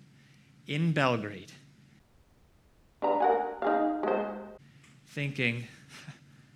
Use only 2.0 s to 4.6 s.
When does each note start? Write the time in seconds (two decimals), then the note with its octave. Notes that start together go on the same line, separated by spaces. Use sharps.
3.02 D4 B4 A#5
3.20 A#4 F#5 G#5
3.62 D#4 G#4 F5
4.03 G#3 C5